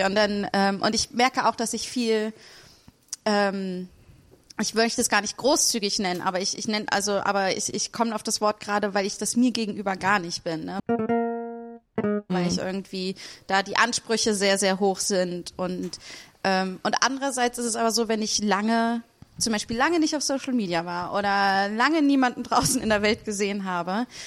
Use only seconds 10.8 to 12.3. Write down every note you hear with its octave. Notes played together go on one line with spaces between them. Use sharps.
A#3
A3
A#3
A3
G#3